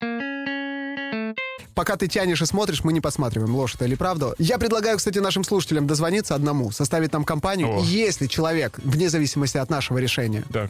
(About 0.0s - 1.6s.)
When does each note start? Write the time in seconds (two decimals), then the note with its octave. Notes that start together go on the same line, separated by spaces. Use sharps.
0.02 A#3
0.20 C#4
0.46 C#4
0.97 C#4
1.12 A3
1.38 C5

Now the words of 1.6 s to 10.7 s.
Пока ты тянешь и смотришь, мы не посматриваем, ложь это или правда. Я предлагаю, кстати, нашим слушателям дозвониться одному, составить нам компанию. О. И Если человек, вне зависимости от нашего решения, Так.